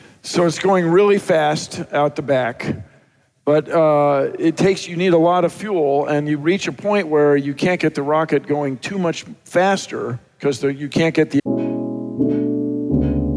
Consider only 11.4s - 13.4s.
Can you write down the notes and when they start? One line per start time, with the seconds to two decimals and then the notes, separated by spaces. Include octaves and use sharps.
11.45 B2 G#3 C#4 E4
12.17 B2 A3 D4
12.89 D2 C#3 G#3 B3 D4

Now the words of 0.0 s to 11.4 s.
So it's going really fast out the back, but uh, it takes you need a lot of fuel, and you reach a point where you can't get the rocket going too much faster because you can't get the